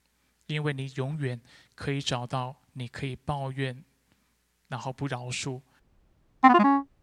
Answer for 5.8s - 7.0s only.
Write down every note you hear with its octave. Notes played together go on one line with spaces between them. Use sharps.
C4
B3
F4
G#3
C#4